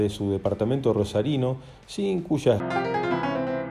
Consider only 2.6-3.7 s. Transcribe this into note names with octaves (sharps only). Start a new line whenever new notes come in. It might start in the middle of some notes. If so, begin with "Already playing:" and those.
Already playing: C2 C3 F3
F4
G4
A#4
G#4
F4
C#2 C3 E3 E4
C#4
C4
C4